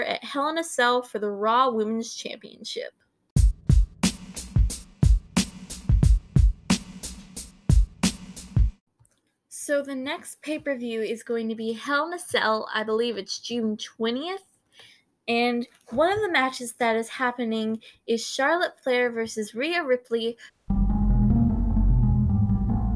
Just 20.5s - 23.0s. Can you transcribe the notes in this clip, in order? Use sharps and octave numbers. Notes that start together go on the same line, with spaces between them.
F#1 G3
F#1 G#3
B2 G#3
E2 A#3
F#1 A3
F#1
A3
B2
G#3
E2
G#2 G3
A1 G3
A1 A3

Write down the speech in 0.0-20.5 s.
at Hell in a Cell for the Raw Women's Championship. So the next pay per view is going to be Hell in a Cell. I believe it's June 20th. And one of the matches that is happening is Charlotte Flair versus Rhea Ripley